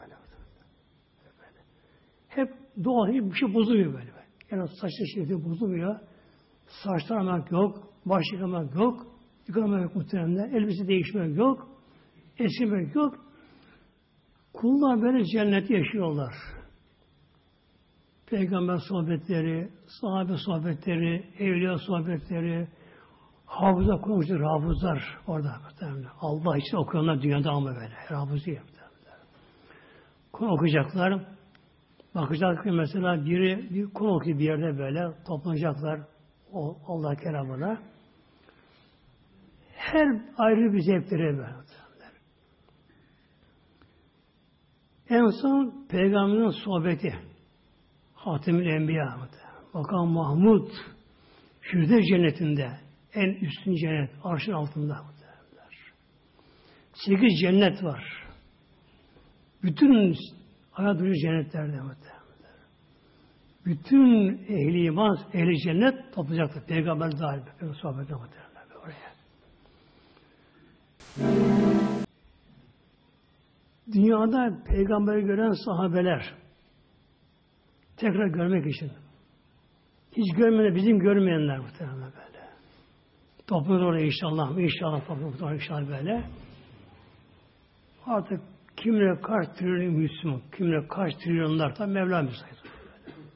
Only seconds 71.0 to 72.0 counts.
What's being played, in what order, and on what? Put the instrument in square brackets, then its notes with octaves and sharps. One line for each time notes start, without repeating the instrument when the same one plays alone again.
[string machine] C#3 G3 G#3 A#3 E4 G4